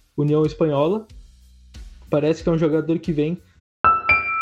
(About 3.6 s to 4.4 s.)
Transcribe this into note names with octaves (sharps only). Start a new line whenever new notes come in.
E6
D7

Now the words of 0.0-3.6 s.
União Espanhola. Parece que é um jogador que vem